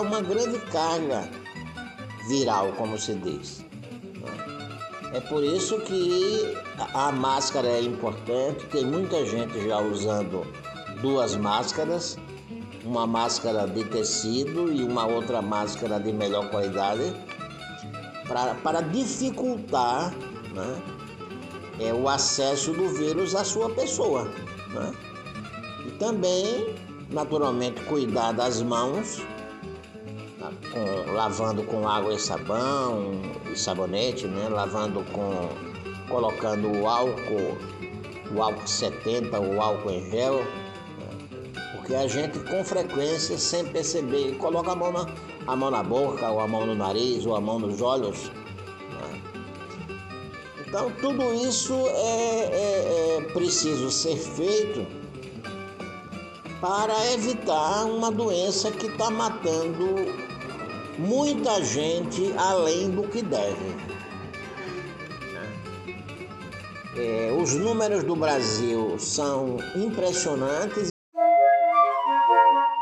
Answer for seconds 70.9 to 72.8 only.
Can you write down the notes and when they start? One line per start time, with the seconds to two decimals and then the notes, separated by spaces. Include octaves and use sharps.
71.13 E4 F5
71.36 G#4 C#5
71.60 E4
71.73 D6
71.81 G#4 C#5 C#6
71.88 C6
71.97 B5
72.04 C#4 A#5
72.27 F4 A#4 C#5
72.49 C#4